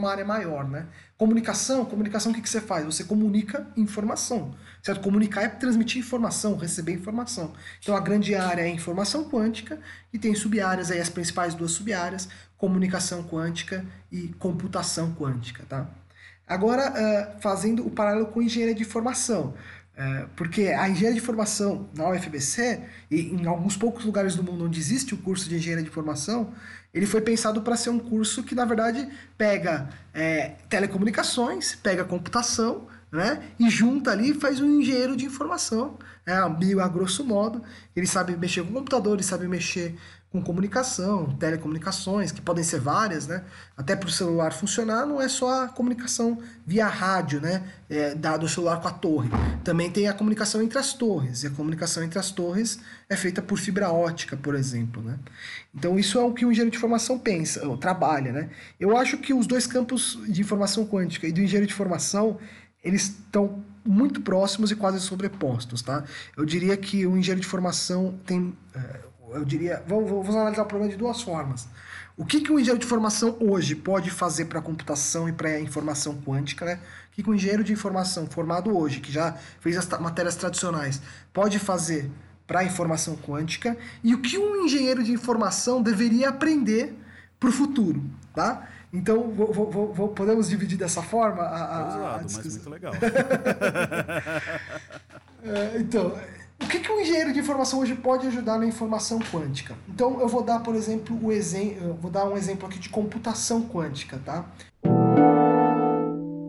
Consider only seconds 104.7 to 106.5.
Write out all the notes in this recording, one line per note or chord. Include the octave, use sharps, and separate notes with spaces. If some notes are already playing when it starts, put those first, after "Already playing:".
B2 E3 G3 A#3 B3 A4
D4 F#5